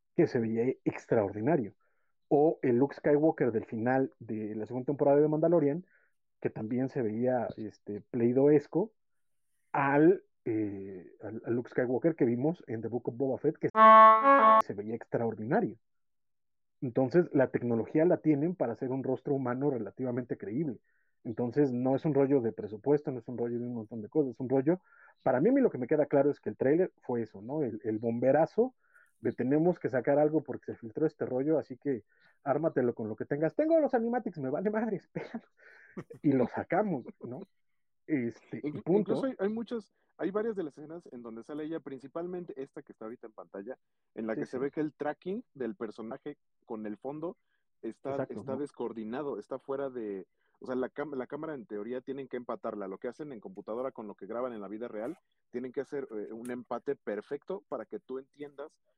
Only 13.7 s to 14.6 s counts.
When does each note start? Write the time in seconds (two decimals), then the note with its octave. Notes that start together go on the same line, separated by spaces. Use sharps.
13.76 A3
14.23 C#4
14.39 A3